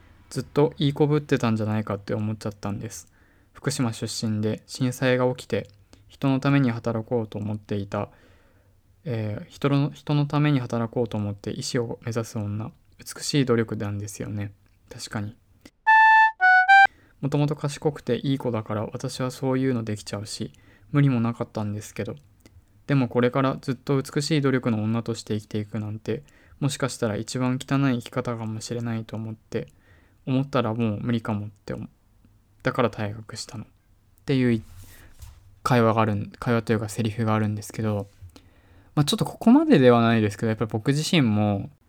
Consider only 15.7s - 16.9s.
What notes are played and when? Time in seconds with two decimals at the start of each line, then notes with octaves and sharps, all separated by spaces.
15.88 A5
16.42 F#5
16.69 G5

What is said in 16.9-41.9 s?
もともと賢くていい子だから私はそういうのできちゃうし無理もなかったんですけど。でもこれからずっと美しい努力の女として生きていくなんてもしかしたら一番汚い生き方かもしれないと思って思ったらもう無理かもってだから退学したの。っていう会話がある会話というかセリフがあるんですけど、まあ、ちょっとここまでではないですけどやっぱり僕自身も、